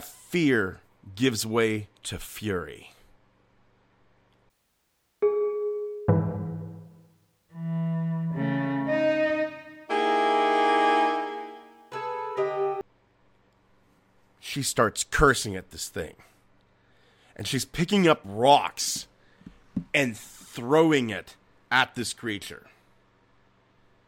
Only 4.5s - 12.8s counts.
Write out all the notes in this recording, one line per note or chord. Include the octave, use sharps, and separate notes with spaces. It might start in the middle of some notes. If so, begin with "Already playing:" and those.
G#4
G#2 E3
E3
C#3 A3
D#4 D#5
A#3 D#4 E4 G4 G#4
G#4 A4 B4
D3 G4 D#5 G5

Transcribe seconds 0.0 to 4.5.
fear gives way to fury.